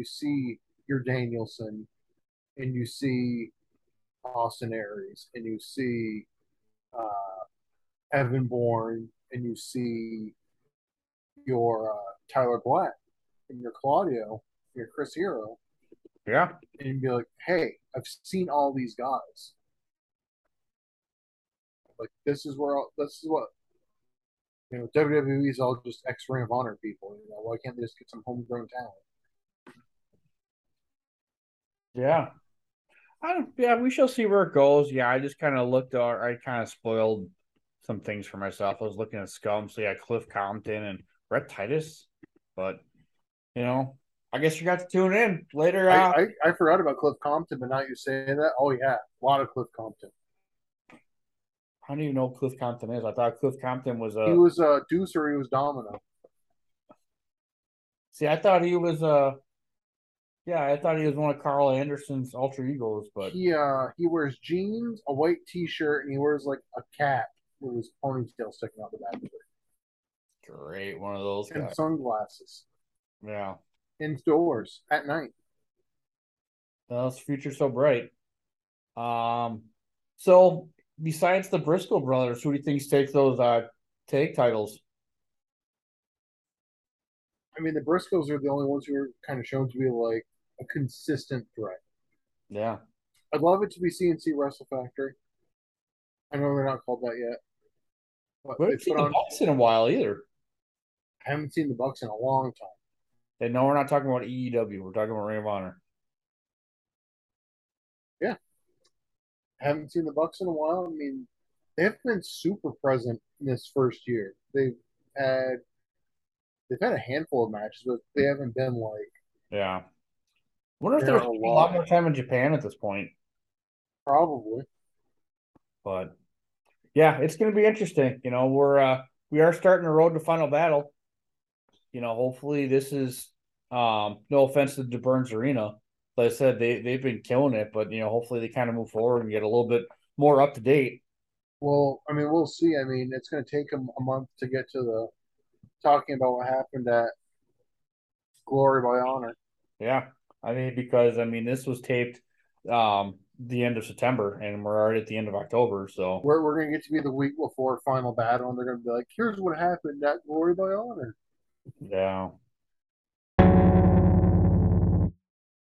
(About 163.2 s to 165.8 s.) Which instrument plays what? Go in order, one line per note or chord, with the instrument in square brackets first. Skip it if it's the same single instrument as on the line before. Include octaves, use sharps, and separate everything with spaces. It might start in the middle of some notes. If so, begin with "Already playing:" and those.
[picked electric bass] G#1 F2 F#3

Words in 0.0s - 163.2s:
see your Danielson, and you see Austin Aries, and you see uh, Evan Bourne, and you see your uh, Tyler Black, and your Claudio, your Chris Hero, Yeah. and you'd be like, "Hey, I've seen all these guys. Like this is where all, this is what you know. WWE is all just X Ring of Honor people. You know, why can't they just get some homegrown talent? Yeah. I don't, yeah, we shall see where it goes. Yeah, I just kind of looked at, I kind of spoiled some things for myself. I was looking at Scum, so yeah, Cliff Compton and Rhett Titus. But, you know, I guess you got to tune in later. Uh, I, I, I forgot about Cliff Compton, but now you say that, oh yeah, a lot of Cliff Compton. I don't even know Cliff Compton is. I thought Cliff Compton was a. He was a Deuce or he was Domino. see, I thought he was a. Yeah, I thought he was one of Karl Anderson's alter egos, but He uh he wears jeans, a white T-shirt, and he wears like a cap with his ponytail sticking out the back of it, great, one of those and guys. sunglasses Yeah, indoors at night. well, his future's so bright. Um, so besides the Briscoe brothers, who do you think takes those uh take titles? I mean, the Briscoes are the only ones who are kind of shown to be like a consistent threat. Yeah, I'd love it to be CNC Wrestle Factory. I know they're not called that yet, but we they haven't seen the on. Bucks in a while either. I haven't seen the Bucks in a long time. And no, we're not talking about EEW. We're talking about Ring of Honor. I haven't seen the Bucks in a while. I mean, they haven't been super present in this first year. They've had they've had a handful of matches, but they haven't been like Yeah. Wonder if There there's are a a lot lot. more time in Japan at this point. probably. But yeah, it's going to be interesting. You know, we're uh we are starting the road to final battle. You know, hopefully this is um no offense to the Burns Arena. Like I said, they they've been killing it, but you know, hopefully they kind of move forward and get a little bit more up to date. Well, I mean, we'll see. I mean, it's going to take them a month to get to the talking about what happened at Glory by Honor. Yeah. I mean, because I mean this was taped um the end of September and we're already at the end of October, so We're, we're going to get to be the week before Final Battle, and they're going to be like, here's what happened at Glory by Honor. Yeah.